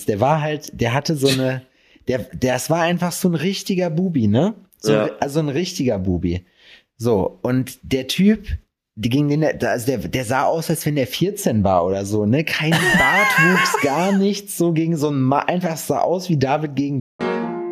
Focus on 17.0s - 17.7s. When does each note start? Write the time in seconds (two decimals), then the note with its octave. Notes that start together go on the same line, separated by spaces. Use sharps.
17.19 F#3 G#3 A#3
17.42 F3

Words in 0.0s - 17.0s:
Der war halt, der hatte so eine, der, das war einfach so ein richtiger Bubi, ne? So, Ja. Also ein richtiger Bubi. So. Und der Typ, die gegen den, der, also der, der sah aus, als wenn der 14 war oder so, ne? Kein Bartwuchs, gar nichts, so gegen so ein Mann, einfach sah aus wie David gegen